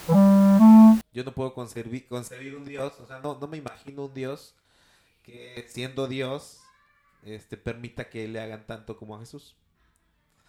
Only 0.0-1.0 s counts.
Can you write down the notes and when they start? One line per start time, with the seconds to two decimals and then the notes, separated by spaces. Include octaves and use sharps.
0.09 E3
0.14 G3
0.59 A3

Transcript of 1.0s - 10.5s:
Yo no puedo concebir, concebir un Dios, o sea, no, no me imagino un Dios que siendo Dios este, permita que le hagan tanto como a Jesús.